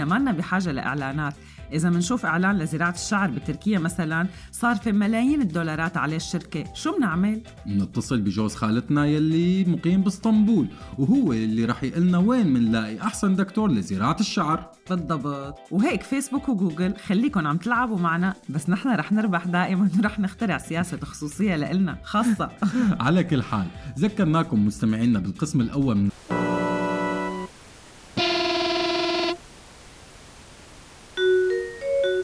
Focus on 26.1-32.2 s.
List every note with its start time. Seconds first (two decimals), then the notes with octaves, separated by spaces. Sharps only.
26.31 A#1 F#3 D4 B4 E5 B5 E6
28.18 E4 F4
31.17 F#4
31.50 A#4
31.81 C#5
32.04 F#4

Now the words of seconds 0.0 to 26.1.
ما لنا بحاجة لإعلانات. إذا منشوف إعلان لزراعة الشعر بتركيا مثلا صارفة ملايين الدولارات عليه الشركة. شو بنعمل؟ نتصل بجوز خالتنا يلي مقيم باسطنبول وهو اللي رح يقلنا وين منلاقي أحسن دكتور لزراعة الشعر. بالضبط. وهيك فيسبوك وجوجل خليكن عم تلعبوا معنا بس نحن رح نربح دائما ورح نخترع سياسة خصوصية لإلنا. خاصة. على كل حال ذكرناكم مستمعينا بالقسم الأول من